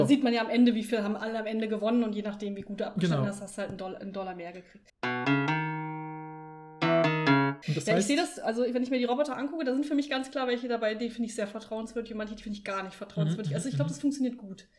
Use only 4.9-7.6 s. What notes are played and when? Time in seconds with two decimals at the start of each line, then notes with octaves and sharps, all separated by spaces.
5.03 B2
5.26 C#3
5.48 D#3
6.82 E2 E3
7.04 D#3
7.27 C#3